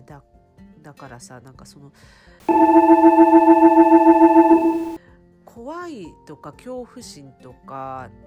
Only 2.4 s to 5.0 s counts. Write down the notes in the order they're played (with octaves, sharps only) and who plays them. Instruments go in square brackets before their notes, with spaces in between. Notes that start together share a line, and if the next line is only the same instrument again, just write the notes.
[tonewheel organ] E4 A5